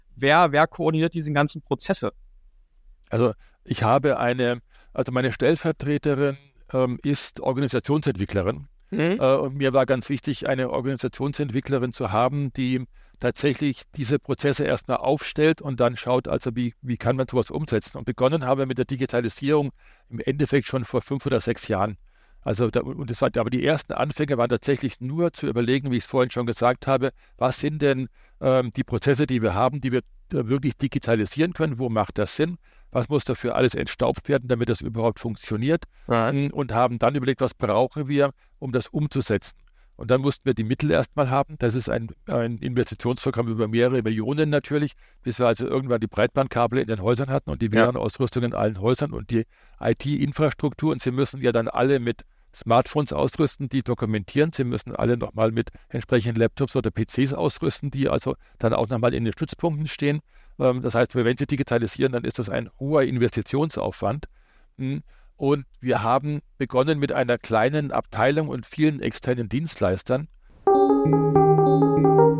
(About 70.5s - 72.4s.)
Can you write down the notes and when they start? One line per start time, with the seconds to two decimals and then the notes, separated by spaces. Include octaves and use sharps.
70.67 G4
70.75 C#4
70.89 G#4
71.05 D#3
71.13 G#4
71.35 D#3 G4
71.58 G4
71.66 C#4
71.82 G#4
71.97 D#3
72.04 G4
72.18 A#4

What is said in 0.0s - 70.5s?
wer, wer koordiniert diese ganzen Prozesse? Also ich habe eine, also meine Stellvertreterin ähm, ist Organisationsentwicklerin. Mhm. Äh, und mir war ganz wichtig, eine Organisationsentwicklerin zu haben, die tatsächlich diese Prozesse erstmal aufstellt und dann schaut, also wie, wie kann man sowas umsetzen. Und begonnen habe mit der Digitalisierung im Endeffekt schon vor fünf oder sechs Jahren. Also, da, und das war, aber die ersten Anfänge waren tatsächlich nur zu überlegen, wie ich es vorhin schon gesagt habe, was sind denn ähm, die Prozesse, die wir haben, die wir wirklich digitalisieren können, wo macht das Sinn? Was muss dafür alles entstaubt werden, damit das überhaupt funktioniert ja. und haben dann überlegt, was brauchen wir, um das umzusetzen. Und dann mussten wir die Mittel erstmal haben. Das ist ein, ein Investitionsprogramm über mehrere Millionen natürlich, bis wir also irgendwann die Breitbandkabel in den Häusern hatten und die WLAN-Ausrüstung in allen Häusern und die IT-Infrastruktur. Und sie müssen ja dann alle mit Smartphones ausrüsten, die dokumentieren. Sie müssen alle nochmal mit entsprechenden Laptops oder PCs ausrüsten, die also dann auch nochmal in den Stützpunkten stehen. Ähm, das heißt, wenn Sie digitalisieren, dann ist das ein hoher Investitionsaufwand. Hm. Und wir haben begonnen mit einer kleinen Abteilung und vielen externen Dienstleistern